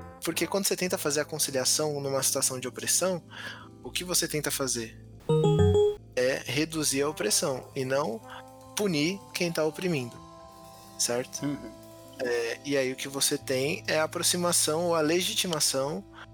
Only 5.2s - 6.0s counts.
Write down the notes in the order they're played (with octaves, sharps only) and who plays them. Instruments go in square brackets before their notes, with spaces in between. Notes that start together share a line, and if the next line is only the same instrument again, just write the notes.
[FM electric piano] D#3 A#4
D#3 G#4
F#2 G#4
G#4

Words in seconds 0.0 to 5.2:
Porque quando você tenta fazer a conciliação numa situação de opressão, o que você tenta fazer